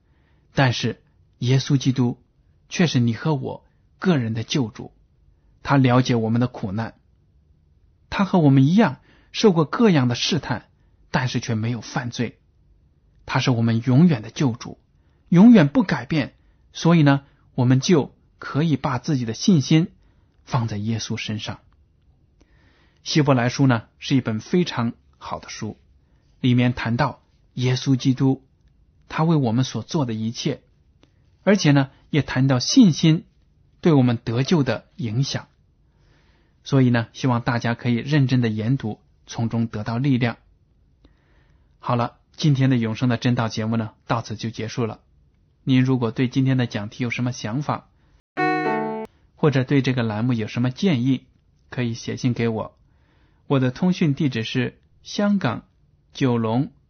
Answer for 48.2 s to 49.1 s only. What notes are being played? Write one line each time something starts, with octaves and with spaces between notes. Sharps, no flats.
D#3 F#4
A3